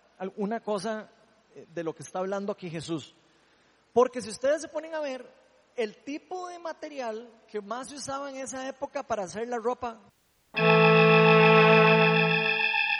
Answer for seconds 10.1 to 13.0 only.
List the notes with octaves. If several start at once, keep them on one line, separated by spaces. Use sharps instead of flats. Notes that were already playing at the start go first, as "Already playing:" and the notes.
E3 A3 G#5 A5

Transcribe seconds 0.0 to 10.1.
una cosa de lo que está hablando aquí Jesús. Porque si ustedes se ponen a ver, el tipo de material que más se usaba en esa época para hacer la ropa,